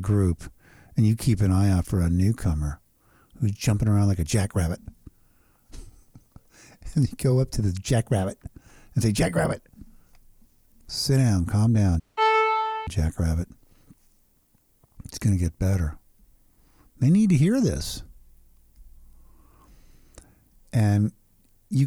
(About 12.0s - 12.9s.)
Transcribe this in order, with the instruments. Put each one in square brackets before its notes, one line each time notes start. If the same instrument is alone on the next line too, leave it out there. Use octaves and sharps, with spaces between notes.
[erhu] A4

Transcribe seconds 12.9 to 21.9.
jackrabbit. It's going to get better. They need to hear this. And you